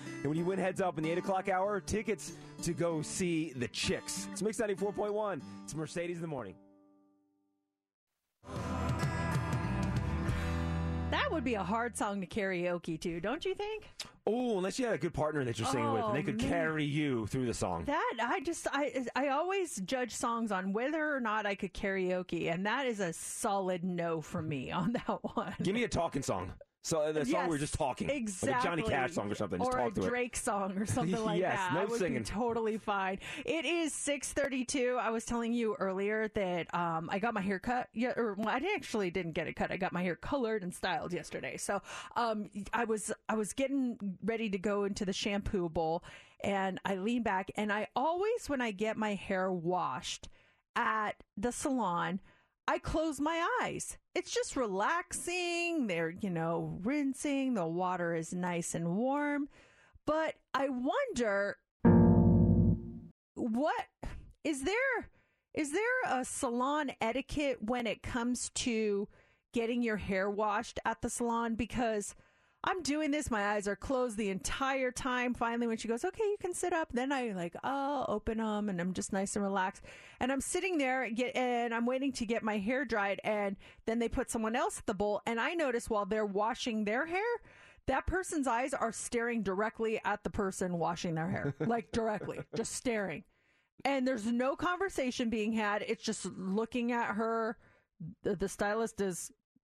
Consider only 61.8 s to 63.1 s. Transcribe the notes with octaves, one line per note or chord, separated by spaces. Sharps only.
A1 G2 F3 A#3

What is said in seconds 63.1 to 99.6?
what is there Is there a salon etiquette when it comes to getting your hair washed at the salon? Because I'm doing this, my eyes are closed the entire time. Finally, when she goes, okay, you can sit up, then I like, oh, open them, and I'm just nice and relaxed. And I'm sitting there, get, and I'm waiting to get my hair dried, and then they put someone else at the bowl, and I notice while they're washing their hair, that person's eyes are staring directly at the person washing their hair, like directly, just staring. And there's no conversation being had. It's just looking at her. The, the stylist is